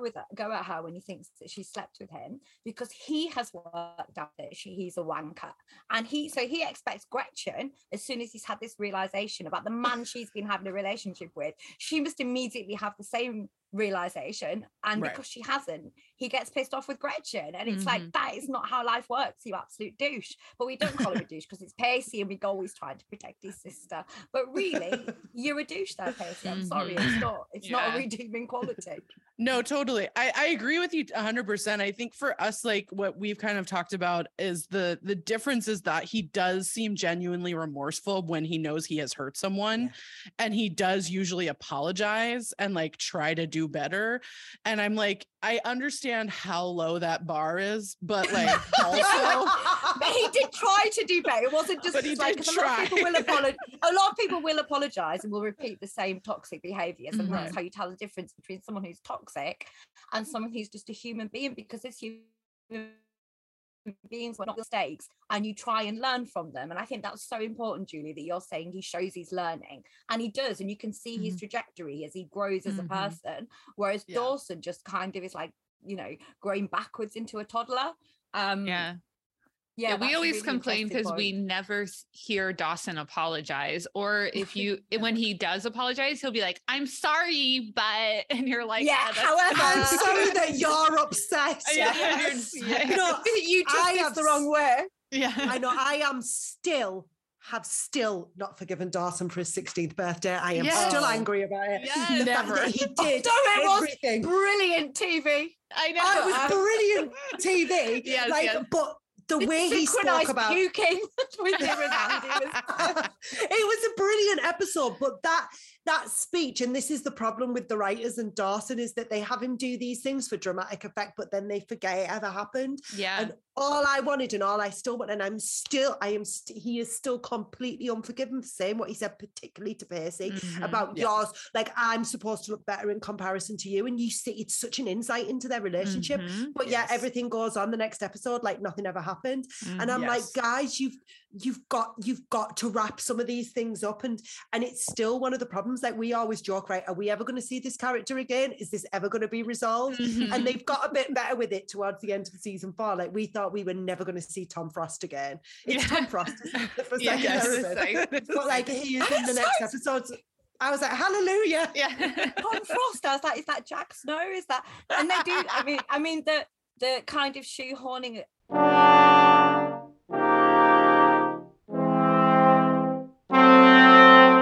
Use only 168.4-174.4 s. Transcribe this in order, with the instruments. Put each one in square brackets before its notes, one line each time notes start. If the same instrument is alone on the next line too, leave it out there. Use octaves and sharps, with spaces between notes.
[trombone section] C#3 F#3 A#3 D4
C#3 F3 A#3 D#4 G4
E3 G#3 C4
F#3 A3 C4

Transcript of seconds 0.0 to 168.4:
with her, go at her when he thinks that she slept with him, because he has worked out that she, he's a wanker, and he so he expects Gretchen as soon as he's had this realization about the man she's been having a relationship with, she must immediately have the same realization, and Right. because she hasn't, he gets pissed off with Gretchen, and it's Mhm. like that is not how life works, you absolute douche. But we don't call him a douche because it's Pacey, and we go always trying to protect his sister, but really, you're a douche there, Pacey. I'm sorry, Mhm. it's not. It's not a redeeming quality. No, totally. I, I agree with you 100%. I think for us like what we've kind of talked about is the the difference is that he does seem genuinely remorseful when he knows he has hurt someone Yeah. and he does usually apologize and like try to do better. And I'm like I understand how low that bar is, but like also But he did try to do better. It wasn't just But he like did 'cause a lot of try. people will apologize. A lot of people will apologize and will repeat the same toxic behaviors, and that's how you tell the difference between someone who's toxic and someone who's just a human being. Because as human beings, we're not mistakes, and you try and learn from them. And I think that's so important, Julie, that you're saying he shows he's learning, and he does, and you can see his trajectory as he grows as a Mhm. person. Whereas Yeah. Dawson just kind of is like, you know, growing backwards into a toddler. Um, Yeah. yeah, Yeah, we always really complain because we never hear Dawson apologize. Or if you, when he does apologize, he'll be like, I'm sorry, but, and you're like, Yeah, "Oh, that's however- I'm sorry that you're upset. Yeah, Yes, yes. You know, you took I this have the wrong way. Yeah. I know I am still have still not forgiven Dawson for his 16th birthday. I am Yes. still angry about it. Yes. Never. he did oh, was everything. Brilliant TV. I know. Oh, it was brilliant TV. Yes, like, yes. but the way he spoke about puking with him and Andy was it was a brilliant episode, but that that speech, and this is the problem with the writers and Dawson, is that they have him do these things for dramatic effect, but then they forget it ever happened. yeah. And all I wanted and all I still want, and I'm still, I am, st- he is still completely unforgiven for saying what he said, particularly to Pacey Mhm. about Yeah. yours. Like, I'm supposed to look better in comparison to you. And you see, it's such an insight into their relationship. Mhm. But yeah, Yes. everything goes on the next episode like nothing ever happened. And I'm Yes. like, guys, you've you've got you've got to wrap some of these things up. And and it's still one of the problems. Like we always joke, right? Are we ever going to see this character again? Is this ever going to be resolved? Mhm. And they've got a bit better with it towards the end of season four. Like we thought we were never going to see Tom Frost again. It's Yeah. Tom Frost for Yeah, second yes, therapist. it's But like he is in the next episodes. I was like, hallelujah. yeah. Tom Frost. I was like, is that Jack Snow? Is that? And they do. I mean, I mean the the kind of shoehorning